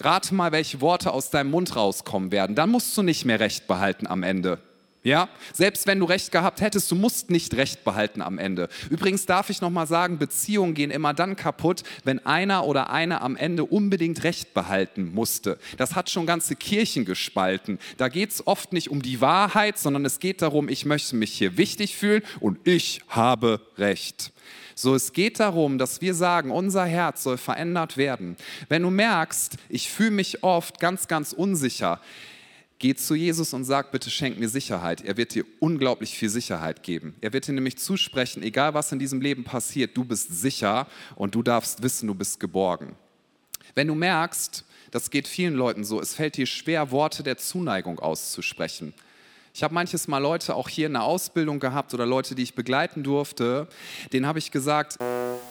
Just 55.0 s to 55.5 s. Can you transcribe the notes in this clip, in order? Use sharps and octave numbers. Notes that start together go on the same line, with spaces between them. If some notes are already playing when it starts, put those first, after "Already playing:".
Already playing: B2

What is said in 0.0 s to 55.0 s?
rate mal, welche Worte aus deinem Mund rauskommen werden. Dann musst du nicht mehr Recht behalten am Ende. Ja, selbst wenn du recht gehabt hättest, du musst nicht recht behalten am Ende. Übrigens darf ich noch mal sagen, Beziehungen gehen immer dann kaputt, wenn einer oder eine am Ende unbedingt recht behalten musste. Das hat schon ganze Kirchen gespalten. Da geht es oft nicht um die Wahrheit, sondern es geht darum, ich möchte mich hier wichtig fühlen und ich habe recht. So, es geht darum, dass wir sagen, unser Herz soll verändert werden. Wenn du merkst, ich fühle mich oft ganz, ganz unsicher, Geh zu Jesus und sag, bitte schenk mir Sicherheit. Er wird dir unglaublich viel Sicherheit geben. Er wird dir nämlich zusprechen, egal was in diesem Leben passiert, du bist sicher und du darfst wissen, du bist geborgen. Wenn du merkst, das geht vielen Leuten so, es fällt dir schwer, Worte der Zuneigung auszusprechen. Ich habe manches Mal Leute auch hier in der Ausbildung gehabt oder Leute, die ich begleiten durfte, denen habe ich gesagt,